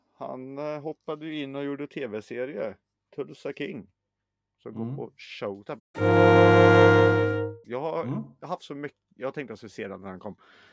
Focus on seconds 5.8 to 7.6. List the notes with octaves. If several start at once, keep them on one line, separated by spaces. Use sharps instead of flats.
G#2 F3 A#4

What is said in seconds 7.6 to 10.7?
Jag har, Mm. haft så mycket. Jag tänkte att jag skulle se den när den kom.